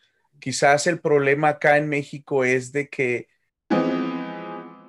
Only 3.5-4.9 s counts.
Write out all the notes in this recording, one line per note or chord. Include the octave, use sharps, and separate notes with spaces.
E3 F3 G#3 B3 C4